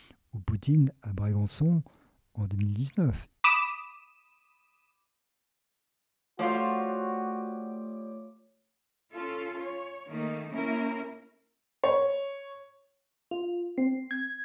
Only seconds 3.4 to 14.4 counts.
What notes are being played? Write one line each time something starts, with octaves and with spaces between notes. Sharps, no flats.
B5 D6 D#6 D#7 E7
F3 G3 A3 F4 F#4 C#5 D6
C#4 F4 A4
C#5
D#3 A3 A#3 D#4
A#3 C#4 E4 A#4
C#5
F4
C4
G#6